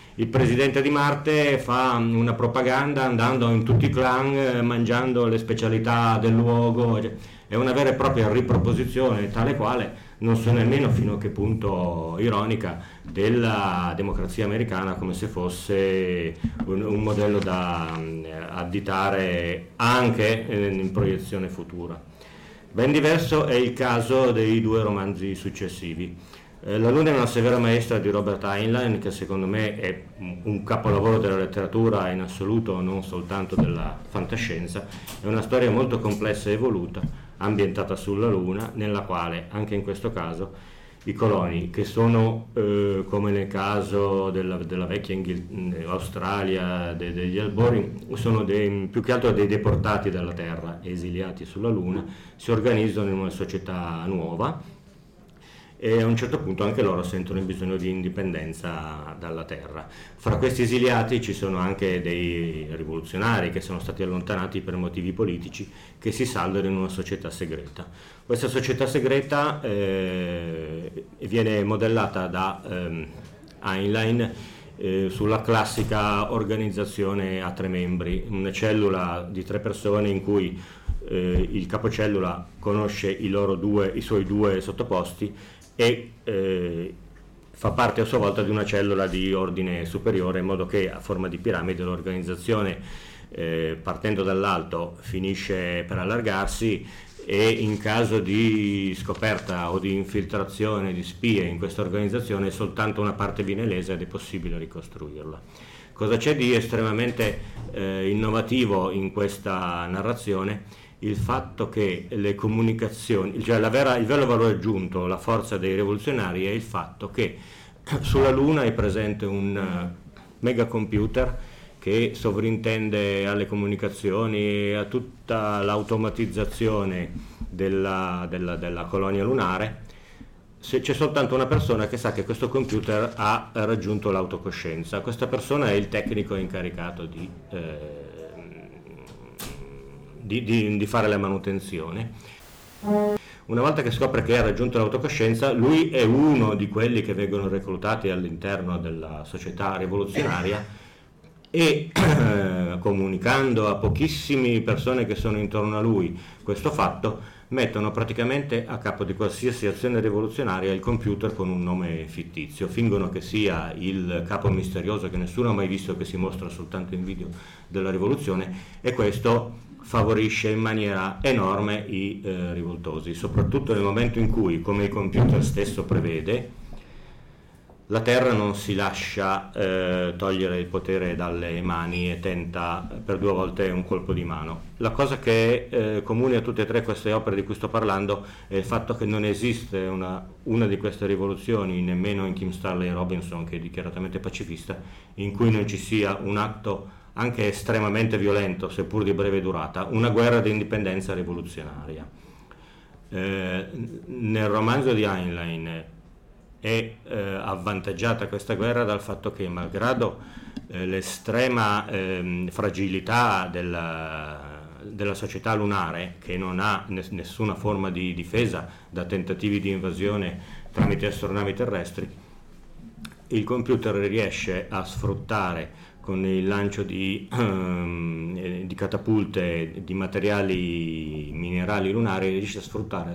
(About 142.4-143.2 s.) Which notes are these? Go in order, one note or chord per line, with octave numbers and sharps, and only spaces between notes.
G#3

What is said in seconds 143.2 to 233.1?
Una volta che scopre che ha raggiunto l'autocoscienza, lui è uno di quelli che vengono reclutati all'interno della società rivoluzionaria e comunicando a pochissime persone che sono intorno a lui questo fatto, mettono praticamente a capo di qualsiasi azione rivoluzionaria il computer con un nome fittizio, fingono che sia il capo misterioso che nessuno ha mai visto, che si mostra soltanto in video della rivoluzione e questo favorisce in maniera enorme i eh, rivoltosi, soprattutto nel momento in cui, come il computer stesso prevede, la Terra non si lascia eh, togliere il potere dalle mani e tenta per due volte un colpo di mano. La cosa che è eh, comune a tutte e tre queste opere di cui sto parlando è il fatto che non esiste una, una di queste rivoluzioni, nemmeno in Kim Stanley Robinson, che è dichiaratamente pacifista, in cui non ci sia un atto anche estremamente violento, seppur di breve durata, una guerra di indipendenza rivoluzionaria. Eh, nel romanzo di Heinlein è eh, avvantaggiata questa guerra dal fatto che malgrado eh, l'estrema eh, fragilità della, della, società lunare che non ha nessuna forma di difesa da tentativi di invasione tramite astronavi terrestri, il computer riesce a sfruttare con il lancio di, ehm, di catapulte di materiali minerali lunari riesce a sfruttare la